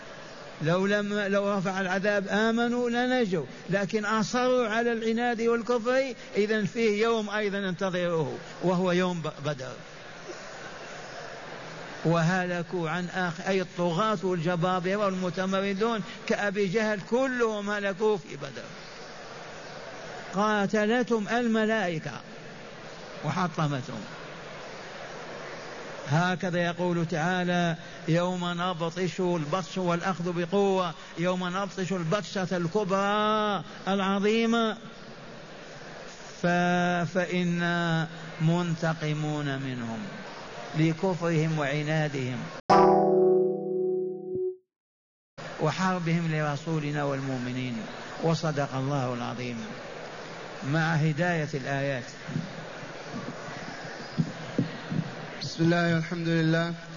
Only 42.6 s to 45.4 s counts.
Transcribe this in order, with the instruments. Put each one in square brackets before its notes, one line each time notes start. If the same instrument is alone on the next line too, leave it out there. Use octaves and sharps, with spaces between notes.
[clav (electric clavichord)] E3 G3 [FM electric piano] F#4